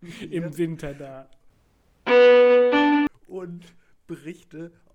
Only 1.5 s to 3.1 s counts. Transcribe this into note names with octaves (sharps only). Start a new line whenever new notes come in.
B3
D4